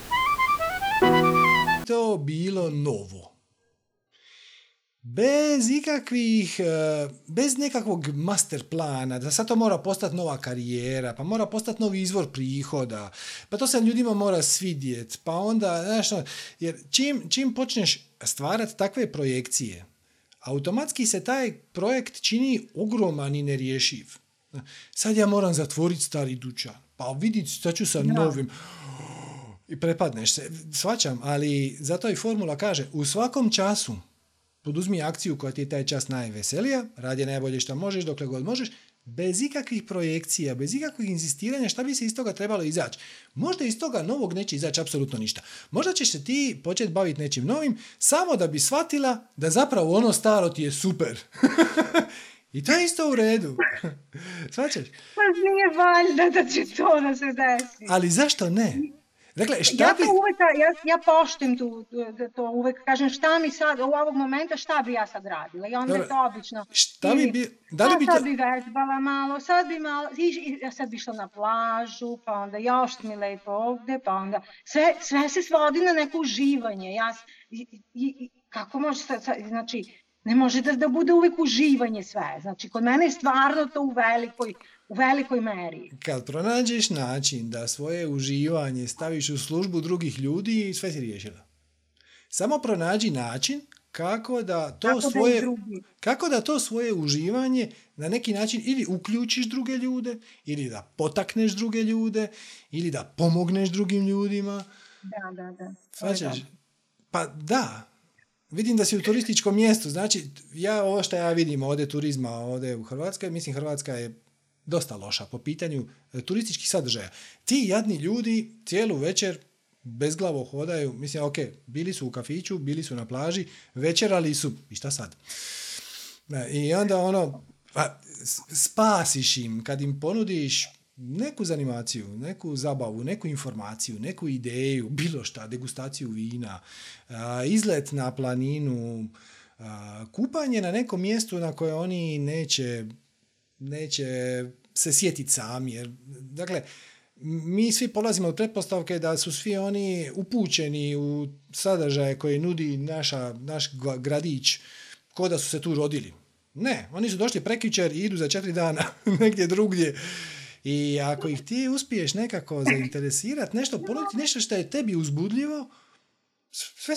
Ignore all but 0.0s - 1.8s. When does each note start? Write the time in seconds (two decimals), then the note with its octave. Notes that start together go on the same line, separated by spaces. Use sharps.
0.11 B5
0.17 C6
0.26 D6
0.38 C6
0.48 D6
0.59 E5
0.70 F#5
0.81 G5
0.91 A5
1.02 E3 B3 F#4 B5
1.12 B5
1.23 D6
1.34 D6
1.44 C6
1.55 B5
1.67 A5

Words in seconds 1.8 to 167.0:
to bilo novo? Bez ikakvih, e, bez nekakvog master plana, da sad to mora postati nova karijera, pa mora postati novi izvor prihoda, pa to se ljudima mora svidjeti, pa onda, znaš, jer čim, čim počneš stvarati takve projekcije, automatski se taj projekt čini ogroman i nerješiv. Sad ja moram zatvoriti stari dućan, pa vidjeti sad ću sa novim. I prepadneš se. Svačam, ali zato i formula kaže, u svakom času poduzmi akciju koja ti je taj čas najveselija, radi najbolje što možeš, dokle god možeš, bez ikakvih projekcija, bez ikakvih insistiranja šta bi se iz toga trebalo izaći. Možda iz toga novog neće izaći apsolutno ništa. Možda ćeš se ti početi baviti nečim novim samo da bi shvatila da zapravo ono staro ti je super. I to je isto u redu. Svačaš? Pa nije valjda da će to da se desi. Ali zašto ne? Dakle, šta ja bi... uvek, ja, ja poštujem tu, to uvek, kažem šta mi sad, u ovog momenta šta bi ja sad radila i onda Dobro, je to obično. Šta bi, bi, da li "A, bi sad to... bi vežbala malo, sad bi malo, i, i, ja sad bi išla na plažu, pa onda još mi lepo ovde, pa onda sve, sve se svodi na neko uživanje. Ja, i, i, kako može sad, sad, znači, ne može da, da bude uvek uživanje sve. Znači, kod mene je stvarno to u velikoj, u velikoj meri. Kad pronađeš način da svoje uživanje staviš u službu drugih ljudi, sve si riješila. Samo pronađi način kako da to Kako da svoje drugi. kako da to svoje uživanje na neki način ili uključiš druge ljude ili da potakneš druge ljude ili da pomogneš drugim ljudima. Da, da, da. Svaćaš? dobro. Pa da. Vidim da si u turističkom mjestu. Znači, ja ovo što ja vidim ovdje turizma ovdje u Hrvatskoj, mislim Hrvatska je dosta loša po pitanju e, turističkih sadržaja. Ti jadni ljudi cijelu večer bezglavo hodaju, mislim, ok, bili su u kafiću, bili su na plaži, večerali su, i šta sad? E, I onda ono, pa, spasiš im, kad im ponudiš neku zanimaciju, neku zabavu, neku informaciju, neku ideju, bilo šta, degustaciju vina, izlet na planinu, kupanje na nekom mjestu na koje oni neće, neće se sjetiti sami. Jer, dakle, mi svi polazimo od pretpostavke da su svi oni upućeni u sadržaje koje nudi naša, naš gra- gradić, ko da su se tu rodili. Ne, oni su došli prekjučer i idu za četiri dana negdje drugdje. I ako ih ti uspiješ nekako zainteresirati, nešto ponuditi, nešto što je tebi uzbudljivo, sve